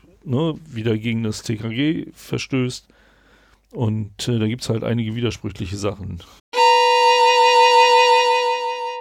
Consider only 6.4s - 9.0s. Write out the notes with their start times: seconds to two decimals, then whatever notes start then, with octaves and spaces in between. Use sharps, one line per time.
6.53 B4 A#5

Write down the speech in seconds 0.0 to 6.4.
ne, wieder gegen das TKG verstößt. Und äh, da gibt's halt einige widersprüchliche Sachen,